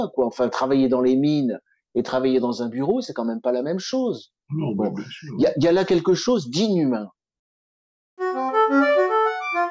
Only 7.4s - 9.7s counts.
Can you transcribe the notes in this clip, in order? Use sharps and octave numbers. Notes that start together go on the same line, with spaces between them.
F#4
C4
A4
C#4
D5
F#4
A4
F#5
D6
F4